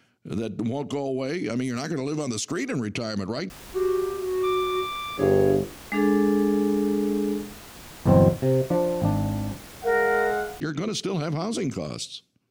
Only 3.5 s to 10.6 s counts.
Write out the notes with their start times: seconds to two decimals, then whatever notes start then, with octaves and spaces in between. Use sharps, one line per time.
3.74 F#4 G4
4.43 D6
5.19 G1 G2 G#4 C#5
5.92 G#3 D4 G#4 A4
8.06 G1 E2 B2 F#3 C4
8.42 C3
8.70 F3 D4
9.02 G#1 D4
9.84 G#3 A#4 F5 F#5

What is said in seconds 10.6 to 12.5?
You're going to still have housing costs.